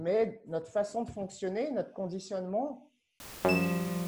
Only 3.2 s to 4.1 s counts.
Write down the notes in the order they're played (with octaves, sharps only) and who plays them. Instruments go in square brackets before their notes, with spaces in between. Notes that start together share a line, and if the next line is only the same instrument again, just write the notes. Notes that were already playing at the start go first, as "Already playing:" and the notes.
[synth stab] F#2 E7 [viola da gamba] F3 G3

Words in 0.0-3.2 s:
Mais notre façon de fonctionner, notre conditionnement,